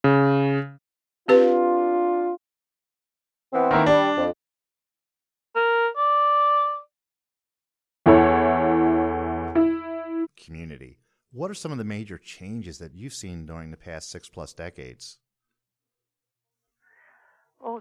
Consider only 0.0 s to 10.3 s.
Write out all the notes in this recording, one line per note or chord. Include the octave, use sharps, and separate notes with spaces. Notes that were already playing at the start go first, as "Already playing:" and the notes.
C#3
C4 D4 F4 G4 B4
E3 B3 C4
D#3 A#3 E4
G3 D4
F2
A#4
D5
E2 E4 A4 C#5
E4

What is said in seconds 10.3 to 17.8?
community, what are some of the major changes that you've seen during the past six plus decades? Oh,